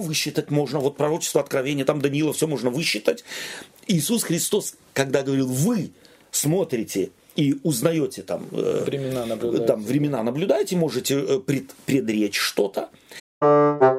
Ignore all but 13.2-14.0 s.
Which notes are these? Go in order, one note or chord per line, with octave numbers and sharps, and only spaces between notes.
D3
C3